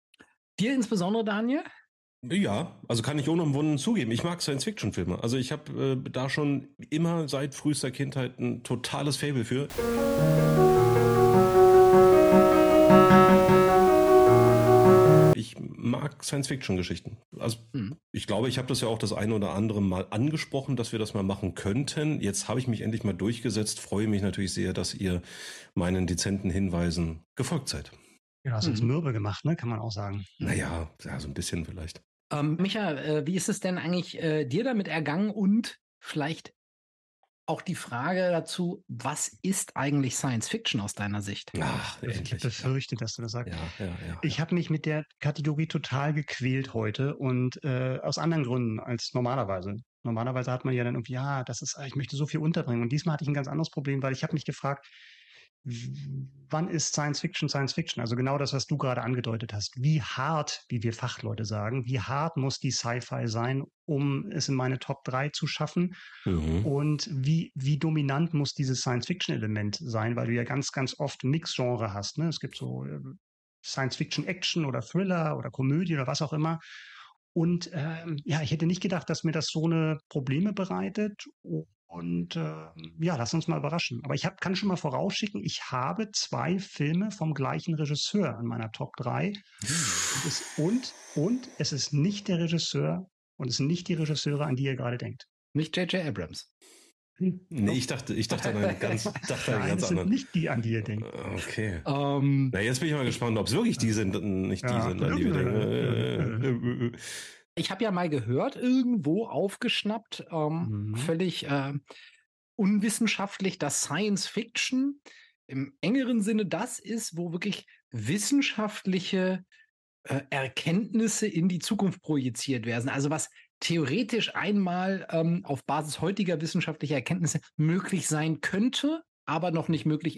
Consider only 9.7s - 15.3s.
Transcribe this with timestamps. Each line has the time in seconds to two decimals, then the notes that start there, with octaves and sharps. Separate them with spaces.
9.78 A#3
9.97 C#4
10.18 D#3
10.37 A#3
10.56 F#4
10.76 A#2
10.96 A#3
11.14 F#4
11.34 F#3
11.54 F#4
11.73 F#4
11.93 F#3
12.12 D#4
12.32 F#3
12.52 D#4
12.70 D#4
12.90 F#3
13.10 F#3
13.29 F#3
13.48 F#3
13.68 F#4
13.87 D#4
14.07 F#4
14.26 A#2
14.47 D#4
14.66 F#4
14.85 F#3
15.05 D#3